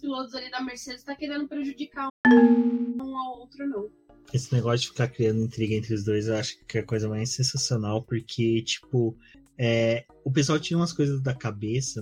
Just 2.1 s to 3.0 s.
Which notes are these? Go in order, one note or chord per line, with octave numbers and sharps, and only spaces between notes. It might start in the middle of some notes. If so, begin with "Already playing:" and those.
B3
A#4
A#3